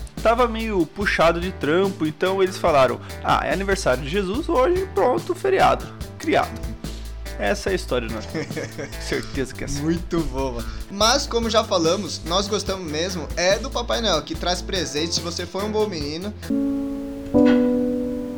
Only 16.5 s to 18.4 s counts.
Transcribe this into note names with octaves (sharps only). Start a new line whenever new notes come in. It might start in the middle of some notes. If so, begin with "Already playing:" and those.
Already playing: A3 C#4
B3 D4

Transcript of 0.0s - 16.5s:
tava meio puxado de trampo, então eles falaram: Ah, é aniversário de Jesus hoje, pronto, feriado, criado. Essa é a história, né? Certeza que é assim. Muito boa. Mas, como já falamos, nós gostamos mesmo é do Papai Noel, que traz presentes se você for um bom menino,